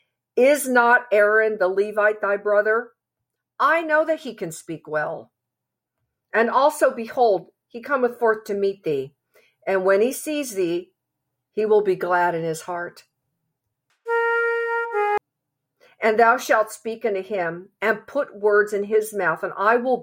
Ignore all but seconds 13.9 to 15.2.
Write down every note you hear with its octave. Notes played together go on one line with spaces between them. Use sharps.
A#4
G#4